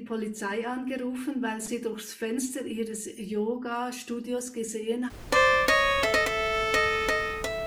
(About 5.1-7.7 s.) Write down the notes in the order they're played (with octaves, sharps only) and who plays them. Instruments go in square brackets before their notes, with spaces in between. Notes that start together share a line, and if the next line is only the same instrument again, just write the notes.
[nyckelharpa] C5 [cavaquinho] D5
[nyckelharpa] C#5 [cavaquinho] D#5
[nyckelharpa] A4 [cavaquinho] E5
[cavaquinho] D#5
E5
D#5
D#5
E5